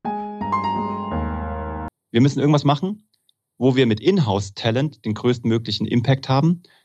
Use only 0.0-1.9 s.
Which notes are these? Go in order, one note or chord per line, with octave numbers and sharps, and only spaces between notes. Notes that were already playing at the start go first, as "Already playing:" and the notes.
G#3 G#5
G2 A#5
C6
A#5
G#3
D#2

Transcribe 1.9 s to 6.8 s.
wir müssen irgendwas machen, wo wir mit Inhouse-Talent den größtmöglichen Impact haben.